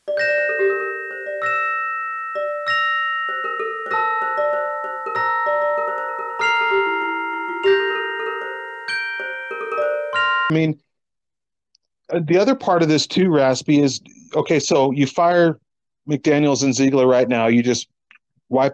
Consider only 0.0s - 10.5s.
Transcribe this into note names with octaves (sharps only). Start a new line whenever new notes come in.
D5
C5 G6 A#6 E7
D5
C5
A4
G4
A#4
A#4
C5
D5
C5 E6 A#6 E7
D5
E6 A#6 F7
C5
A#4
A4
C5
A#4 A5 E6 A#6
C5
D5
C5
C5
A#4
C5 A#5 E6 A#6
D5
D5
A#4
C5
C5
A#4
A#4
C5
A4 A#5 F6 C7 F7
A4
G4
E4
E4
E4
F4
G4 G6 A#6 F7
A4
A#4
A4
A4
A#4
C5
G6 D7 G7
C5
A#4
A4
A#4
D5
C5
C6 F6 A#6 F7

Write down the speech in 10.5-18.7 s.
mean, uh, the other part of this too, Raspy, is okay. So you fire McDaniels and Ziegler right now. You just wipe